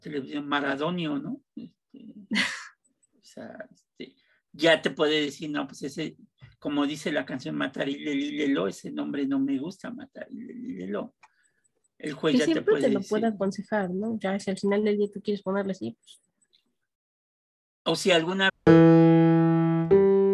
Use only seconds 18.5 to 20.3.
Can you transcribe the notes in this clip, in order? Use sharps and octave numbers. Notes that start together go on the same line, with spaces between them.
E3
G3